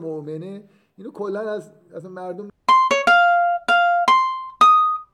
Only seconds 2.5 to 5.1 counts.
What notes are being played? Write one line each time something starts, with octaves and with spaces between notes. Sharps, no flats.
C6
C#5
F5
F5
C6
D#6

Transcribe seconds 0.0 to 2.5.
مؤمنه اینو کلا از اصلا مردم